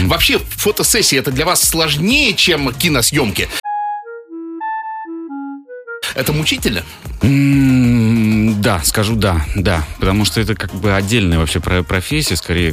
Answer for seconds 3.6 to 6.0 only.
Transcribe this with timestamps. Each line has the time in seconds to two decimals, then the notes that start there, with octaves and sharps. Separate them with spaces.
3.65 G#5
4.05 A#4
4.27 E4
4.61 A5
4.82 A5
5.06 E4
5.29 C#4
5.68 B4
5.87 A#4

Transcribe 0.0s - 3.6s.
Вообще, фотосессия это для вас сложнее, чем киносъемки?